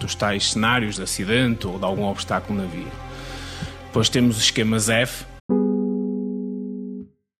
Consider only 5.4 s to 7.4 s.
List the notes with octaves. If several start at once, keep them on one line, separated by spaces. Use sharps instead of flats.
G3 B3 G#4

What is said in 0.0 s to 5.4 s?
os tais cenários de acidente ou de algum obstáculo na via. Depois temos os esquemas F,